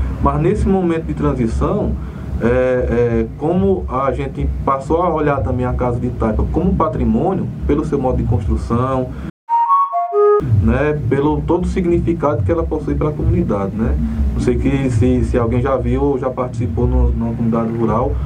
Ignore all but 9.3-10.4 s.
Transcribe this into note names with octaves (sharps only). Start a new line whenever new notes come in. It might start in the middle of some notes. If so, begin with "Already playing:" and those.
A#5
C#6
F5
G#4